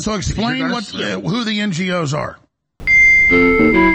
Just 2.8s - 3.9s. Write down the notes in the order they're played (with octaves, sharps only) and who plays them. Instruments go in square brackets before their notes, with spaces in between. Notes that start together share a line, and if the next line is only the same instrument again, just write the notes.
[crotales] C7
[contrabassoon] F2 [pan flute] A4
[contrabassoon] D#2
[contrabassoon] F#3 [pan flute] E4